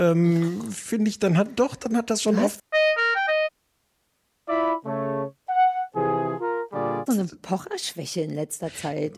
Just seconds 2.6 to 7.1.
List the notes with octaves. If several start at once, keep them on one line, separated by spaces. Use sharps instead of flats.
D#5
A#4
G5
D#5
E4 F4 D5 E5 B5
C#3 A3 C#5
F#5
C3 E3 F3 G#4
F4 A#4
A#2 D3 G3 F4 G#4 D5